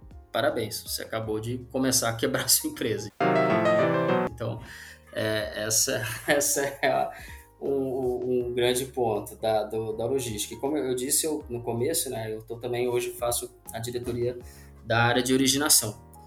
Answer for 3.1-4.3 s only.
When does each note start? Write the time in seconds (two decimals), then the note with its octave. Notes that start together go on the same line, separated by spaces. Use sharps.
3.20 C3 D#3 F#3 F5
3.36 E5
3.50 A2 F3 E5
3.65 D#5
3.79 C3 E3 D5
3.94 C5
4.08 B2 F#3 C5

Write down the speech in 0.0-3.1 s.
Parabéns, você acabou de começar a quebrar sua empresa.